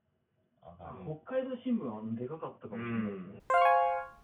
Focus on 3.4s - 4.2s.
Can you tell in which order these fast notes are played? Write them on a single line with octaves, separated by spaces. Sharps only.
C5 F5 F6 C#6 G#5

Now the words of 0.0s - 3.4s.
上がる。北海道新聞はでかかったかもしれないですね。